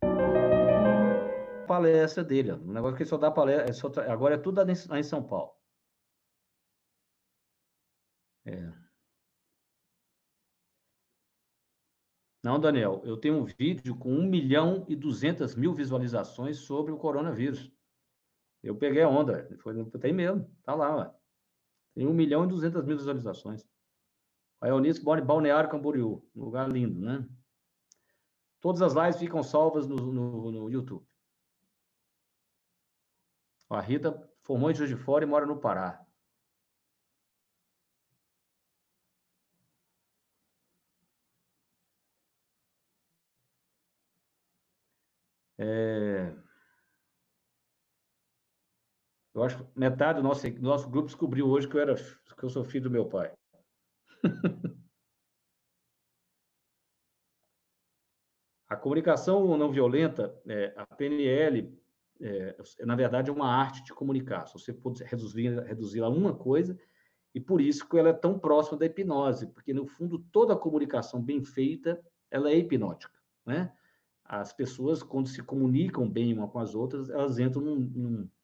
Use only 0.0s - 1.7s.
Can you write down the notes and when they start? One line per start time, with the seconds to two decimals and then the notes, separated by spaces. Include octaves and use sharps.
0.02 B1 D5
0.19 C5
0.27 B2
0.35 D#5
0.52 B1 D#5
0.68 D5
0.77 G#3
0.85 C5
1.02 B4